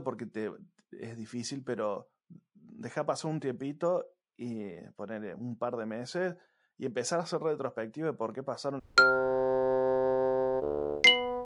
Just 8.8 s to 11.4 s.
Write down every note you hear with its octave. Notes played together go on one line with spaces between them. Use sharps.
C3 F6
D2
B3 C7 F#7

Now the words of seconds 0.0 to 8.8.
porque te, es difícil, pero deja pasar un tiempito y poner un par de meses y empezar a hacer retrospectiva de por qué pasaron